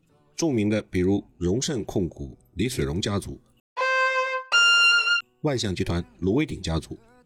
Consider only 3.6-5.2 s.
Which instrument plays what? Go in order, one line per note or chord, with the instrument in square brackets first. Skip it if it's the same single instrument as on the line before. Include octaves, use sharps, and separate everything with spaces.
[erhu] C5
F6